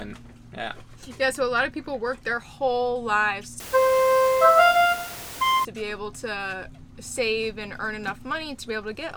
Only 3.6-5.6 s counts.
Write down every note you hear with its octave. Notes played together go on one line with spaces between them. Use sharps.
C5
E5
F5
F5
C6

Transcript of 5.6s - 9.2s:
to be able to save and earn enough money to be able to get